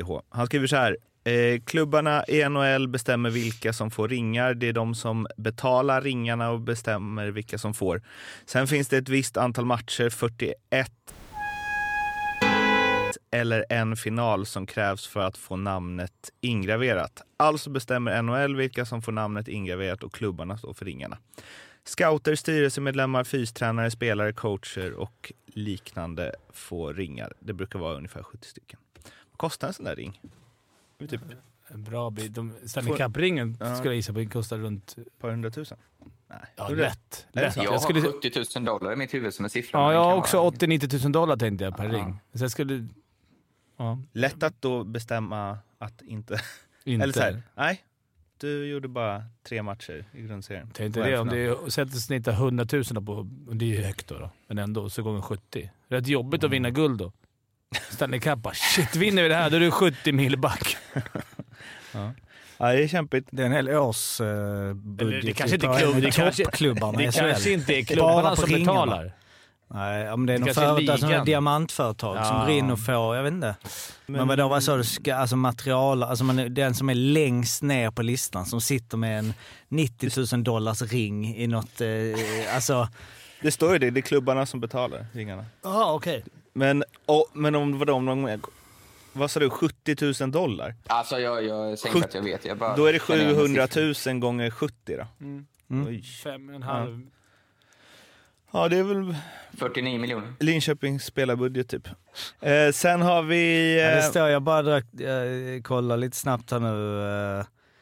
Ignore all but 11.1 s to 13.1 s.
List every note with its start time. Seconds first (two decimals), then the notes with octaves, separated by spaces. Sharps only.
11.33 G#5
12.42 G#2 C4 A4 B4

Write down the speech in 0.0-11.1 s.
och hå. Han skriver så här. Eh, klubbarna i NHL bestämmer vilka som får ringar. Det är de som betalar ringarna och bestämmer vilka som får. Sen finns det ett visst antal matcher, 41